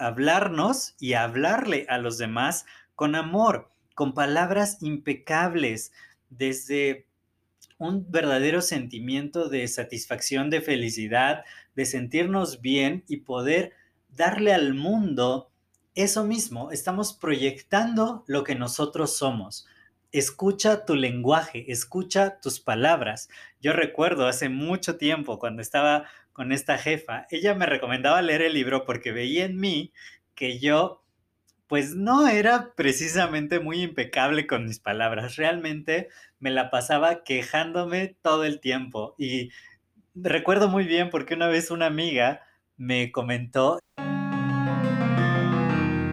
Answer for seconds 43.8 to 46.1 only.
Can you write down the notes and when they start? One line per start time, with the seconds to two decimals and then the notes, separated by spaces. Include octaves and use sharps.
43.98 D3 G3 C#4
44.32 C3 C#4
44.49 C#4
44.66 E3 G3 B3 C4
44.84 C4
45.01 C3 A#3
45.17 F3
45.35 E3 F3 G3 B3
45.52 E3
45.69 F2 D#3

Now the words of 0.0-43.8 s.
hablarnos y hablarle a los demás con amor, con palabras impecables, desde un verdadero sentimiento de satisfacción, de felicidad, de sentirnos bien y poder darle al mundo eso mismo, estamos proyectando lo que nosotros somos. Escucha tu lenguaje, escucha tus palabras. Yo recuerdo hace mucho tiempo cuando estaba con esta jefa, ella me recomendaba leer el libro porque veía en mí que yo pues no era precisamente muy impecable con mis palabras. Realmente me la pasaba quejándome todo el tiempo. Y recuerdo muy bien porque una vez una amiga me comentó